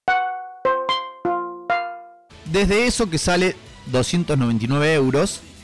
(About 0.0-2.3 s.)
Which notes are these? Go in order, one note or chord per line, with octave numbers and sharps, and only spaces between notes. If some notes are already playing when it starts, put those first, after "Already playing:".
F#5
C5
C6
F4
F5